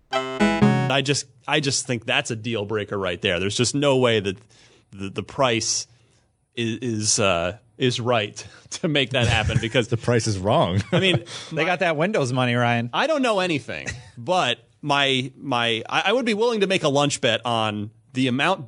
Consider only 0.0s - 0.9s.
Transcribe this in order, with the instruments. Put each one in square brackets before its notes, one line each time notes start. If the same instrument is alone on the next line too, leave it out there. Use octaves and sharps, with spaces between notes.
[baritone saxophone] C3 [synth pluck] E5 G5
[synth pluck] G1 G#3 [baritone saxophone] E3
[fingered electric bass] C3 E3 C#4 [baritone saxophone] F#3 [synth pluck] G#3